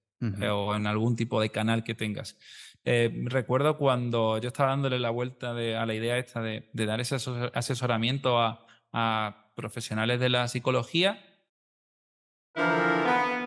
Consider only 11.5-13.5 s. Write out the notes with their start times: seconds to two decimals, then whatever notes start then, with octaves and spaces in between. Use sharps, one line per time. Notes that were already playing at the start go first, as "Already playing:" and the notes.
12.56 D3 E3 F3 E4 A#4
13.06 B3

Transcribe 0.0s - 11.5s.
eh, o en algún tipo de canal que tengas. Recuerdo cuando yo estaba dándole la vuelta a la idea esta de, dar ese asesoramiento a, profesionales de la psicología